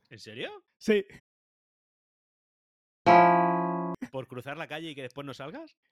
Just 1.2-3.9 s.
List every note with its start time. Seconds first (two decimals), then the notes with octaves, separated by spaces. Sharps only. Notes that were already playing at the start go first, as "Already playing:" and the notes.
3.06 F3 C#4 E4